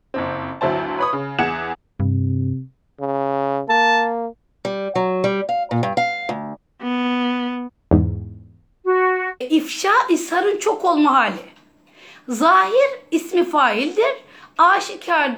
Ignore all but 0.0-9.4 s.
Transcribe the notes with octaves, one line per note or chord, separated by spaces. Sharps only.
F#1 F2 C4
G1 D2 F#3 E4 C5 A5
B4 C#5 B5 C#6 D#6
C#3
E2 G#4 F#5 G#6 C#7 E7
G2 C3
C#3
A#3 A5
G3
F#3
G3
F5
A#2
G2
F5
D2
B3
E2 G#2
F#4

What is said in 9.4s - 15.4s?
ifşa isharın çok olma hali. Zahir ismi faildir. Aşikar